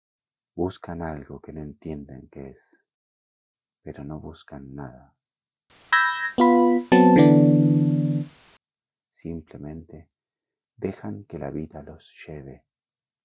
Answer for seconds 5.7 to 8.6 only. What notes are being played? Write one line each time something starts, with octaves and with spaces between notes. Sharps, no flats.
B5 E6 G6 G#6 A#6
B3 F4 B5
F#3 B3 C4 A5
D3 E3 B3 D4